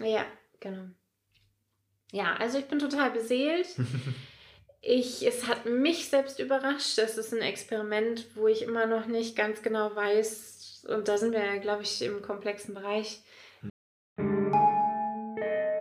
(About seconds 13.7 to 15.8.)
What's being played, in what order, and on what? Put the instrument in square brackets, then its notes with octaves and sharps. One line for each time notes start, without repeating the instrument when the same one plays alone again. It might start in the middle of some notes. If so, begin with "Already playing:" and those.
[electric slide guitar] D3 G3 G#3
[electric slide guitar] A3 [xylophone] G#5
[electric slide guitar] A4 D#5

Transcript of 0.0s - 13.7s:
Ja, genau. Ja, also ich bin total beseelt. ich, es hat mich selbst überrascht. Das ist ein Experiment, wo ich immer noch nicht ganz genau weiß, und da sind wir ja, glaube ich, im komplexen Bereich. Hm.